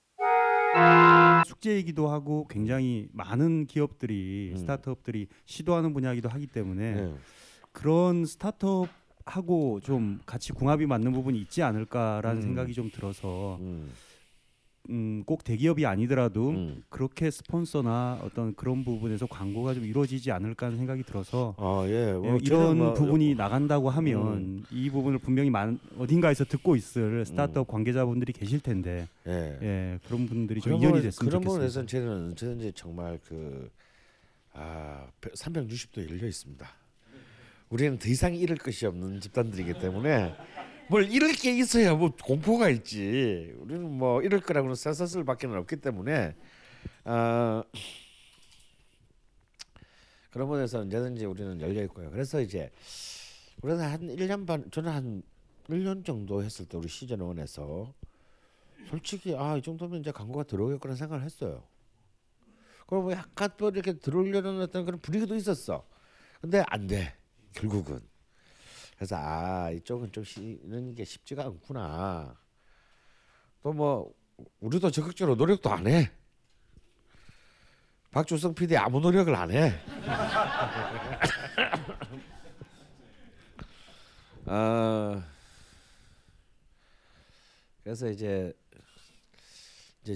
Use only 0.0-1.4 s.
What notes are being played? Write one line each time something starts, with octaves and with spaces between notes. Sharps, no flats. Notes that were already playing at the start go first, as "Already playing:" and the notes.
G#4 A#4 F#5
E3 F4 E6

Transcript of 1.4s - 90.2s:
숙제이기도 하고 굉장히 많은 기업들이 음. 스타트업들이 시도하는 분야이기도 하기 때문에 네. 그런 스타트업 하고 좀 같이 궁합이 맞는 부분이 있지 않을까라는 음. 생각이 좀 들어서 음. 음, 꼭 대기업이 아니더라도 음. 그렇게 스폰서나 어떤 그런 부분에서 광고가 좀 이루어지지 않을까 하는 생각이 들어서 아 예. 뭐 예, 이런 뭐, 부분이 나간다고 하면 음. 이 부분을 분명히 많, 어딘가에서 듣고 있을 스타트업 관계자분들이 계실 텐데 예. 예, 그런 분들이 좀 그런 이연이 됐으면 그런 좋겠습니다. 부분에서는 저는 저는 정말 그 아, 360도 열려 있습니다. 우리는 더 이상 잃을 것이 없는 집단들이기 때문에 뭘 잃을 게 있어야 뭐 공포가 있지. 우리는 뭐 잃을 거라고는 쇠사슬밖에는 없기 때문에 어, 그런 면에서 언제든지 우리는 열려 있고요. 그래서 이제 우리는 한 1년 반 저는 한 1년 정도 했을 때 우리 시즌 원에서 솔직히 아이 정도면 이제 광고가 들어오겠구나 생각을 했어요. 그럼 뭐 약간 또 이렇게 들어오려는 어떤 그런 분위기도 있었어. 근데 안 돼. 결국은. 그래서 아 이쪽은 좀 쉬는 게 쉽지가 않구나. 또뭐 우리도 적극적으로 노력도 안 해. 박주성 PD 아무 노력을 안 해. 아 그래서 이제 이제